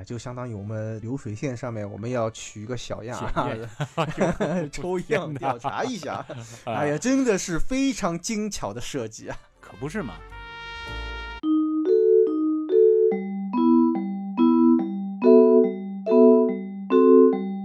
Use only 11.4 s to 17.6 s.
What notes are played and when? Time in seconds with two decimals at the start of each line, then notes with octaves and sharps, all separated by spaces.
11.43 D#4
11.85 F#4 A4
12.27 D#4
12.69 F#4 A4
13.12 G3
13.53 B3 E4
13.95 G3
14.37 B3 E4
14.80 G3
15.22 B3 F#4 A4 E5
15.64 G3
16.06 B3 F#4 A4 E5
16.49 G3
16.90 C4 F#4 A4
17.33 G3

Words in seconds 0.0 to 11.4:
就相当于我们流水线上面，我们要取一个小样，抽样调查一下。哎呀，真的是非常精巧的设计啊！可不是嘛？